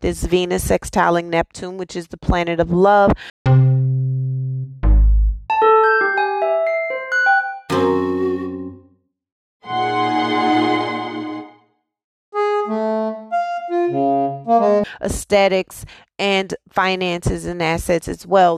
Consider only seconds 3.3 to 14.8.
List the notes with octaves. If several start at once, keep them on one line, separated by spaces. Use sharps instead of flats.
C3
G#1
A5
A4
G6
G4
G#5
E5
C7
C5
F#6
G5
F#2 C4 F#4
A#2 D#4 G#4 F#5 C6
G#4
A3
F5
F4
C#3
A#3
G#3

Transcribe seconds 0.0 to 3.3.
is Venus sextiling Neptune, which is the planet of love,